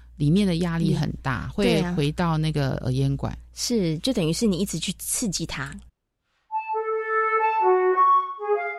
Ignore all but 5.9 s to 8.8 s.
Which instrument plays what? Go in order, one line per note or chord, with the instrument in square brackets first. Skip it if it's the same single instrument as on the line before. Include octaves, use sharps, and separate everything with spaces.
[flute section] A5
A4
A4
A5
F#4
C#6
G#4
F5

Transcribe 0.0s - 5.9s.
里面的压力很大，会回到那个耳咽管，是就等于是你一直去刺激它，